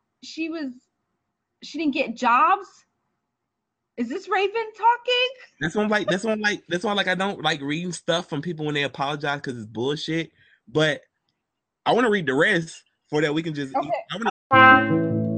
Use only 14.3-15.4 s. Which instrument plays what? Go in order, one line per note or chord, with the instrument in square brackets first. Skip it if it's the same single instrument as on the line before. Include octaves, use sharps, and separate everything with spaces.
[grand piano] A2 [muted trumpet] C4
[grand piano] C#4
E3
A2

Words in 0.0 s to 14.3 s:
she was she didn't get jobs. Is this Raven talking? That's one like that's one like that's one like I don't like reading stuff from people when they apologize because it's bullshit. But I want to read the rest for that we can just okay, eat, I'm gonna